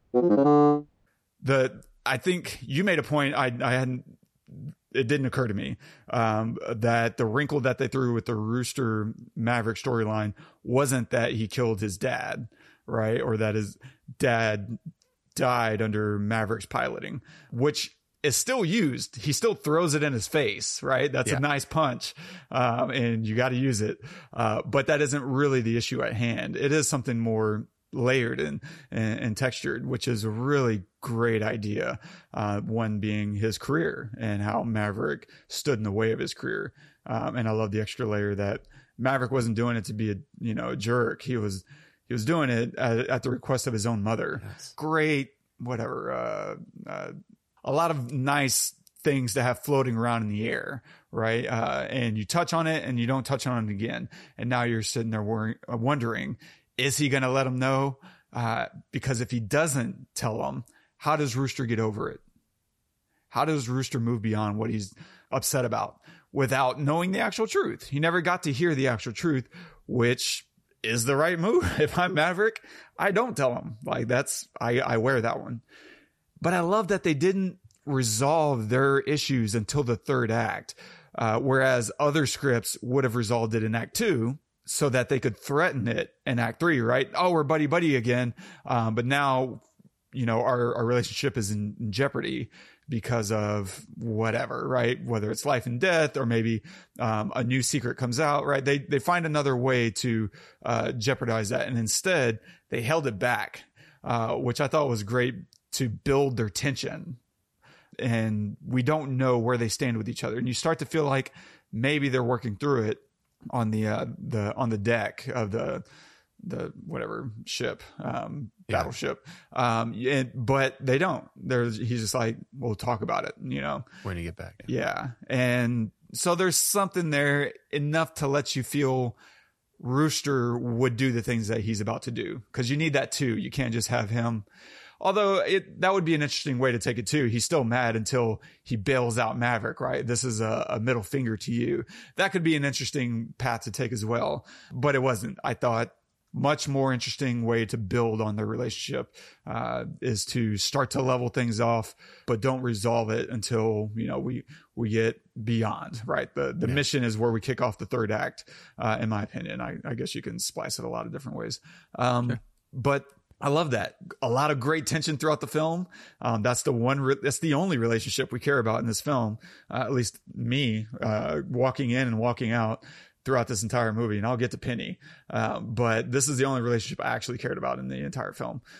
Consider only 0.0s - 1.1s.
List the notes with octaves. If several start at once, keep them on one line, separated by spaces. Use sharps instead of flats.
B2
F3
G#2
C#3
D3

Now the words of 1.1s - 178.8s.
the. I think you made a point. I I hadn't. It didn't occur to me um, that the wrinkle that they threw with the Rooster Maverick storyline wasn't that he killed his dad, right, or that his dad died under Maverick's piloting, which is still used. He still throws it in his face, right? That's Yeah. a nice punch. Um, and you got to use it. Uh, but that isn't really the issue at hand. It is something more layered and, and, and textured, which is a really great idea. Uh, one being his career and how Maverick stood in the way of his career. Um, and I love the extra layer that Maverick wasn't doing it to be a, you know, a jerk. He was, he was doing it at, at the request of his own mother. Great, whatever, uh, uh, a lot of nice things to have floating around in the air, right? Uh, and you touch on it and you don't touch on it again. And now you're sitting there worrying, wondering, is he going to let him know? Uh, because if he doesn't tell him, how does Rooster get over it? How does Rooster move beyond what he's upset about without knowing the actual truth? He never got to hear the actual truth, which is the right move. If I'm Maverick, I don't tell him. Like that's, I, I wear that one. But I love that they didn't resolve their issues until the third act, uh, whereas other scripts would have resolved it in act two so that they could threaten it in act three, right? Oh, we're buddy buddy again. Um, but now, you know, our, our relationship is in, in jeopardy because of whatever, right? Whether it's life and death or maybe, um, a new secret comes out, right? They, they find another way to, uh, jeopardize that. And instead they held it back, uh, which I thought was great to build their tension and we don't know where they stand with each other. And you start to feel like maybe they're working through it on the uh, the on the deck of the the whatever ship um battleship. Um and, but they don't. There's he's just like we'll talk about it you know? When you get back. yeah. And so there's something there enough to let you feel rooster would do the things that he's about to do. Because you need that too. You can't just have him Although it that would be an interesting way to take it too. He's still mad until he bails out Maverick, right? This is a, a middle finger to you. That could be an interesting path to take as well. But it wasn't. I thought much more interesting way to build on their relationship uh, is to start to level things off, but don't resolve it until you know we we get beyond. Right, the the yeah. mission is where we kick off the third act. Uh, in my opinion, I, I, guess you can splice it a lot of different ways. Um, sure. But I love that. A lot of great tension throughout the film. Um, that's the one, re- that's the only relationship we care about in this film. Uh, at least me, uh, walking in and walking out throughout this entire movie, and I'll get to Penny. Uh, but this is the only relationship I actually cared about in the entire film.